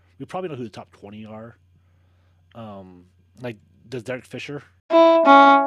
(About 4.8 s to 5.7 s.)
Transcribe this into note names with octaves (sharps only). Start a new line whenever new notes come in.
E4
C#4